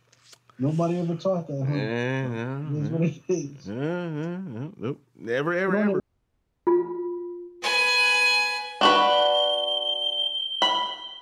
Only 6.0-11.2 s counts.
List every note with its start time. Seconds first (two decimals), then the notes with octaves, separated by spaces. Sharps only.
6.67 F4
7.63 B4 G#5
8.81 D4 F#4 B4 G7
10.62 B5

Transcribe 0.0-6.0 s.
Nobody ever taught that. Huh? Uh-huh. It is what it is. Uh-huh. Uh-huh. Nope. Never, ever, on, ever.